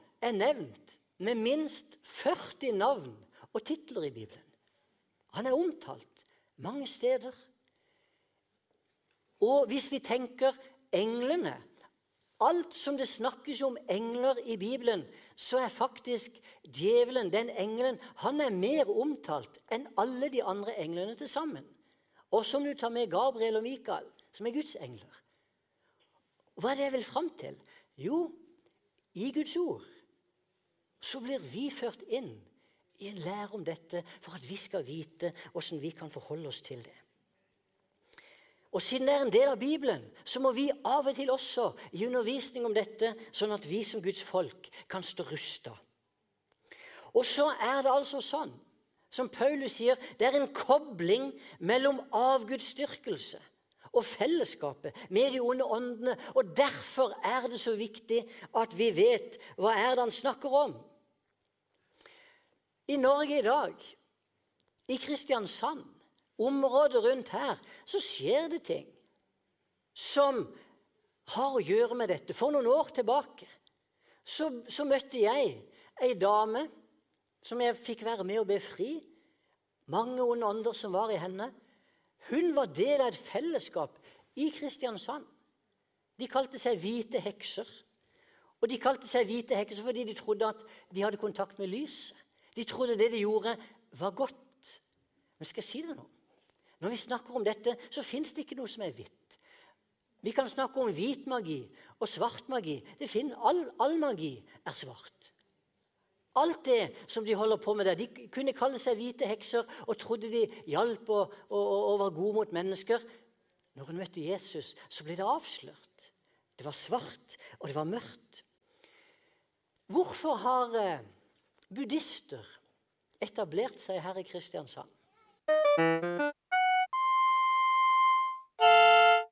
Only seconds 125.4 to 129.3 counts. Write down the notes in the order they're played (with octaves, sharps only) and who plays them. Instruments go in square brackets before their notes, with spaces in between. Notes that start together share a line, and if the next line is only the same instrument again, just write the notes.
[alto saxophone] D#5
D5
E3
F3
D4
[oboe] F#5
[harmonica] C6
A4 F5